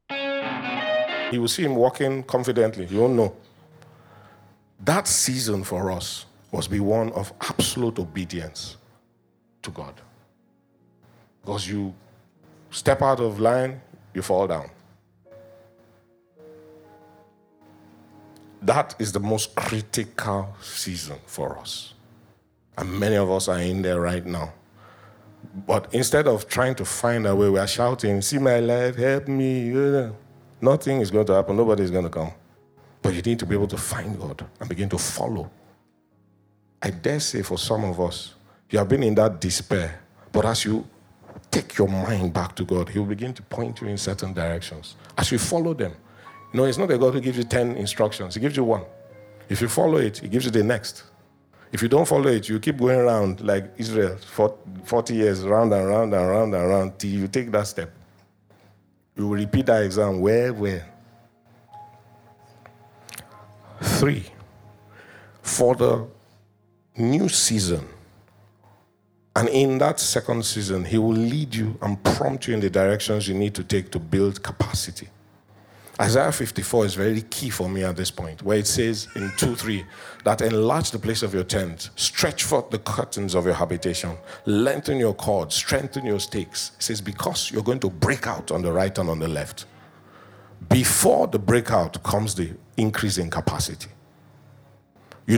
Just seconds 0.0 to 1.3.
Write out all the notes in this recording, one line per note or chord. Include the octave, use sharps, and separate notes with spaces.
C#4
A2 C3
B2 B3
G#4 D#5
F4 G#4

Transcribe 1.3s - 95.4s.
he will see him walking confidently. You won't know. That season for us must be one of absolute obedience to God. Because you step out of line, you fall down. That is the most critical season for us. And many of us are in there right now. But instead of trying to find a way, we are shouting, See my life, help me. Nothing is going to happen. Nobody is going to come. But you need to be able to find God and begin to follow. I dare say for some of us, you have been in that despair. But as you take your mind back to God, He will begin to point you in certain directions. As you follow them, no, it's not a God who gives you 10 instructions, He gives you one. If you follow it, He gives you the next. If you don't follow it, you keep going around like Israel for 40 years, round and round and round and round till you take that step. You will repeat that exam where, where? Three, for the new season, and in that second season, He will lead you and prompt you in the directions you need to take to build capacity. Isaiah 54 is very key for me at this point, where it says in 2 3 that enlarge the place of your tent, stretch forth the curtains of your habitation, lengthen your cords, strengthen your stakes. It says, because you're going to break out on the right and on the left. Before the breakout comes the increase in capacity. You